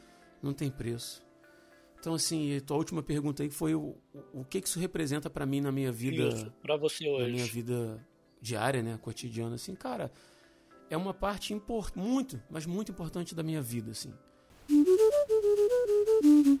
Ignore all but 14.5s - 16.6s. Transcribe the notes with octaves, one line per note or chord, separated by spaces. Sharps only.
D4
F#4
A4
D5
A4
G#4
G#4
B4
G#4
A4
D4
C#4